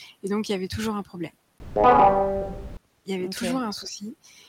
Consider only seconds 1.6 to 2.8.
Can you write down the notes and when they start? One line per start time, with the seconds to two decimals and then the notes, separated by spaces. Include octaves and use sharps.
1.76 G#2
1.84 B3
1.91 C#4
1.99 G3